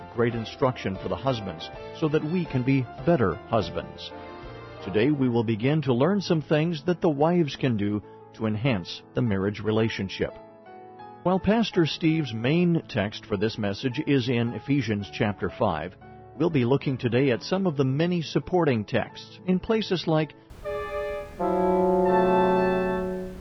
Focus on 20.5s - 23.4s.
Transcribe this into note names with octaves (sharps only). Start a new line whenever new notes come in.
G#4 D5
F3 F#3 E4
C3 A3 A5